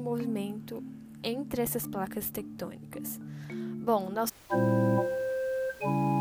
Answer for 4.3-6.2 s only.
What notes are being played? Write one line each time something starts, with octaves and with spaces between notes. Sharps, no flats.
A#2 G3 C4 E4 C5
C#3 G3 C#4 E4 G#5